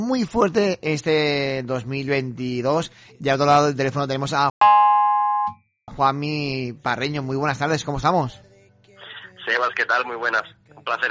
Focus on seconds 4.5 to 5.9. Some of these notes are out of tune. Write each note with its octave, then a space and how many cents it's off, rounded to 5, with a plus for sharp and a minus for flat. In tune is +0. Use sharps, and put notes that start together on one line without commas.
G#5 +0 C6 +0